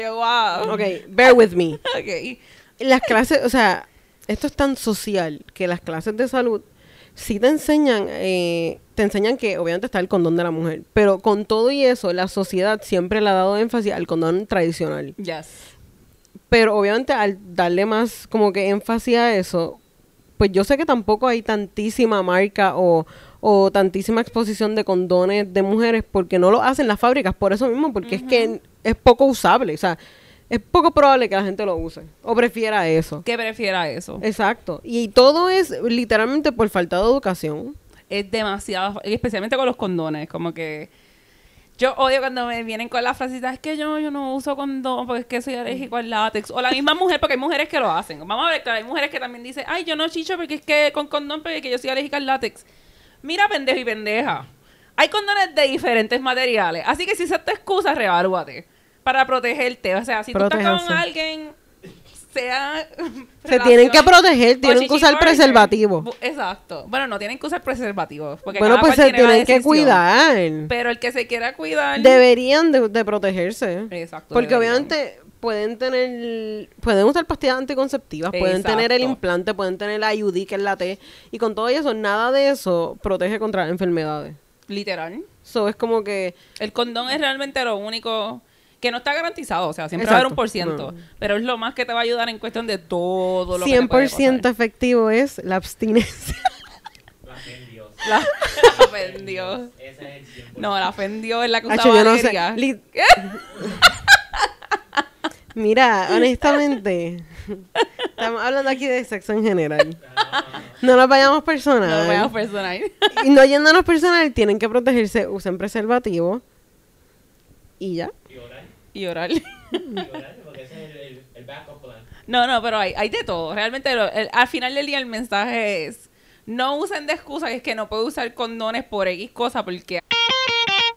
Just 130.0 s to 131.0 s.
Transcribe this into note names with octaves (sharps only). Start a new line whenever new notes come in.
A#4
C5
A#4
G4
A#4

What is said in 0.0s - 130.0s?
Yo, wow. Ok, bear with me. Ok. las clases, o sea, esto es tan social que las clases de salud sí te enseñan, eh, te enseñan que obviamente está el condón de la mujer, pero con todo y eso, la sociedad siempre le ha dado énfasis al condón tradicional. Yes. Pero obviamente al darle más como que énfasis a eso, pues yo sé que tampoco hay tantísima marca o, o tantísima exposición de condones de mujeres porque no lo hacen las fábricas, por eso mismo, porque es que es poco usable, o sea, es poco probable que la gente lo use o prefiera eso. ¿Qué prefiera eso? Exacto. Y todo es literalmente por falta de educación. es demasiado, especialmente con los condones, como que yo odio cuando me vienen con la frasita, es que yo, yo no uso condón porque es que soy alérgico al látex. O la misma mujer, porque hay mujeres que lo hacen. Vamos a ver, claro, hay mujeres que también dicen, ay, yo no chicho porque es que con condón porque es que yo soy alérgica al látex. Mira, pendejo y pendeja. Hay condones de diferentes materiales. Así que si esa es tu excusa, revalúate. Para protegerte. O sea, si tú estás con alguien, sea. Se tienen que proteger, tienen que chichi usar partner. preservativo. Exacto. Bueno, no tienen que usar preservativos. Porque Bueno, pues se tienen que cuidar. Pero el que se quiera cuidar. Deberían de, de protegerse. Exacto. Porque deberían. obviamente pueden tener, pueden usar pastillas anticonceptivas, pueden tener el implante, pueden tener la IUD, que es la T, y con todo eso, nada de eso protege contra enfermedades. Literal. So es como que, El condón es realmente lo único que no está garantizado. O sea, siempre va a haber un Exacto. por ciento. No. Pero es lo más que te va a ayudar en cuestión de todo lo que te 100% puede pasar. efectivo es la abstinencia. La fe en Dios. La, la fe en Dios. Ese es el 100%. No, la fe en Dios es la que usaba yo no sé. Valeria. Li- Mira, honestamente, Estamos hablando aquí de sexo en general. No nos vayamos personal. No lo veamos personal. Y no yéndonos personal, tienen que protegerse, usen preservativo. Y ya. Y orar. Y orar. Y porque ese es el, el, el backup plan. No, no, pero hay, hay de todo. Realmente, lo- el- al final del día, el mensaje es: no usen de excusa que es que no puedo usar condones por X cosa porque